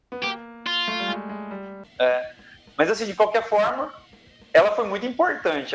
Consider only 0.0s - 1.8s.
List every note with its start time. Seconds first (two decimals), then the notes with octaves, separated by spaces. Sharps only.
0.12 B3
0.24 A#3 G4
0.67 F4
0.88 A3
1.00 G3
1.08 G#3
1.29 G#3
1.51 G3